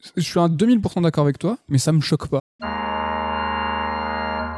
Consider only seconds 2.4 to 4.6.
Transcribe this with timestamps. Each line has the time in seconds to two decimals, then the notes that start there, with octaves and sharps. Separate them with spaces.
2.62 D#2 G#3 F6